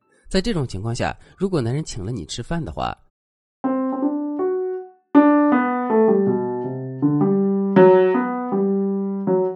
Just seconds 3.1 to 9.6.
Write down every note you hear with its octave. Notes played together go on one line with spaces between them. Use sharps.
C4
C4
D4
F#4
D4
B3
A3
G3
B2
C3
D3
G3
F#3
B3
G3
F#3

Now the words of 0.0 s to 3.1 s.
在这种情况下，如果男人请了你吃饭的话，